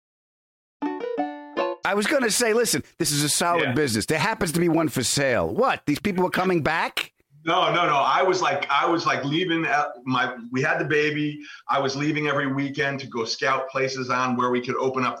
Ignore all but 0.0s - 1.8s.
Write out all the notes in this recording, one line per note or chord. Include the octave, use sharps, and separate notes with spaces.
D4 F#4
A#4 B4
D4 F#5
F4 B4 C#5 F#5 A5